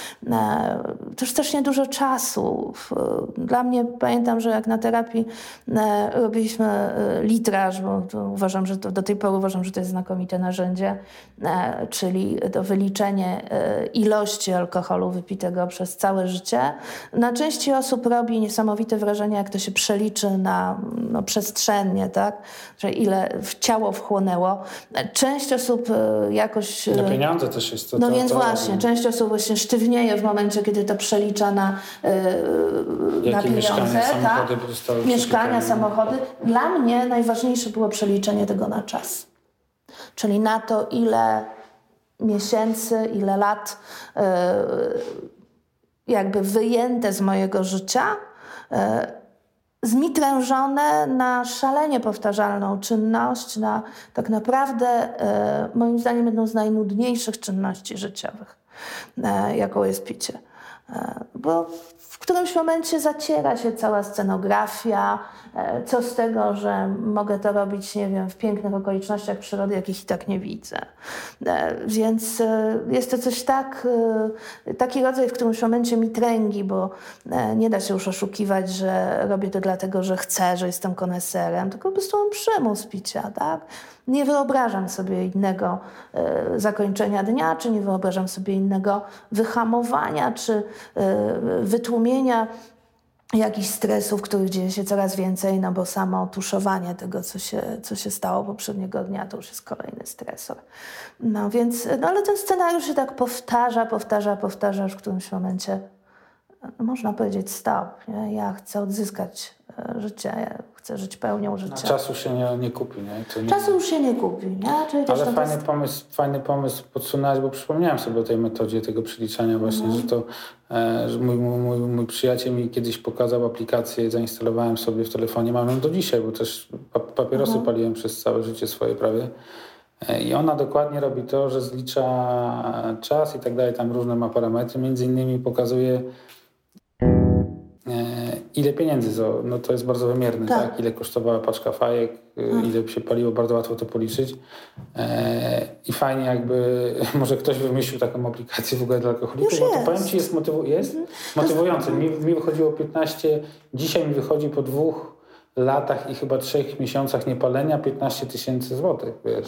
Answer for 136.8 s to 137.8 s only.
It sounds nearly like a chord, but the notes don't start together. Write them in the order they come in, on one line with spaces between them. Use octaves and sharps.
B2 E2 G2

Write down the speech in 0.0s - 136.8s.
E, to już też niedużo czasu. Dla mnie pamiętam, że jak na terapii robiliśmy litraż, bo uważam, że to, do tej pory uważam, że to jest znakomite narzędzie, czyli to wyliczenie ilości alkoholu wypitego przez całe życie. Na części osób robi niesamowite wrażenie, jak to się przeliczy na no, przestrzennie, tak? Że ile w ciało wchłonęło. Część osób e, jakoś... Na pieniądze też jest to. No to, więc to, właśnie, część osób właśnie sztywnieje w momencie, kiedy to przelicza na, yy, na pieniądze. Mieszkania, tak? samochody Mieszkania, samochody. Dla mnie najważniejsze było przeliczenie tego na czas. Czyli na to, ile miesięcy, ile lat yy, jakby wyjęte z mojego życia, yy, zmitrężone na szalenie powtarzalną czynność, na tak naprawdę e, moim zdaniem jedną z najnudniejszych czynności życiowych, e, jaką jest picie. E, bo w którymś momencie zaciera się cała scenografia, e, co z tego, że mogę to robić, nie wiem, w pięknych okolicznościach przyrody, jakich i tak nie widzę. E, Więc e, jest to coś tak, taki rodzaj w którymś momencie mi tręgi, bo nie da się już oszukiwać, że robię to dlatego, że chcę, że jestem koneserem, tylko po prostu mam przymus picia, tak? Nie wyobrażam sobie innego e, zakończenia dnia, czy nie wyobrażam sobie innego wyhamowania, czy e, wytłumienia jakichś stresów, których dzieje się coraz więcej, no bo samo tuszowanie tego, co się, co się stało poprzedniego dnia, to już jest kolejny stresor. No więc, no ale ten scenariusz się tak powtarza, powtarza, powtarza, aż w którymś momencie można powiedzieć stop. Nie? Ja chcę odzyskać e, życie, ja chcę żyć pełnią No, życia. czasu się nie, nie kupi, nie? Nie Czasu już się nie kupi, nie? Czyli Ale fajny jest- pomysł, fajny pomysł podsunąłeś, bo przypomniałem sobie o tej metodzie tego przeliczania właśnie, Mhm. że to e, że mój, mój, mój, przyjaciel mi kiedyś pokazał aplikację, zainstalowałem sobie w telefonie, mam ją do dzisiaj, bo też pa, papierosy Mhm. paliłem przez całe życie swoje prawie. E, I ona dokładnie robi to, że zlicza czas i tak dalej, tam różne ma parametry, między innymi pokazuje